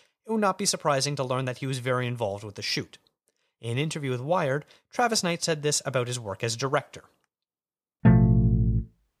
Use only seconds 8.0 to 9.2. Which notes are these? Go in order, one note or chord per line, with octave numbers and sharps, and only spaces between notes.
A1 B2 F3 A3